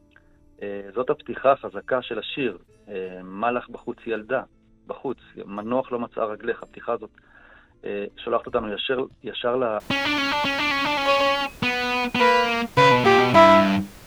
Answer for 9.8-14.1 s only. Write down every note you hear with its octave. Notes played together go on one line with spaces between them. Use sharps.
C#4
D4
C#4
D4
C#4
D4
C#4
D4
C#4
C#5
B3
B3
A#3 B4
C#3 B4
B2
A#2 G4
B2
G2 E4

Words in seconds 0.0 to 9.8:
אה, זאת הפתיחה החזקה של השיר, אה, מה לך בחוץ ילדה, בחוץ, מנוח לא מצאה רגלך, הפתיחה הזאת אה, שולחת אותנו ישר, ישר